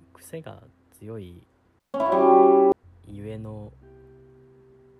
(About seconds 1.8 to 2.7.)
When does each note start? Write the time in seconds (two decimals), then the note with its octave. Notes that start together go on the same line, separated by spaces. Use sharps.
1.94 C#4
2.00 E4
2.06 F#4
2.12 G3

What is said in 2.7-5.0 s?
ゆえの